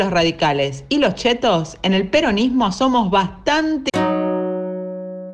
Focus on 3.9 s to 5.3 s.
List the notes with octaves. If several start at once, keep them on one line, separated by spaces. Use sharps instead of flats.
F#3 D#4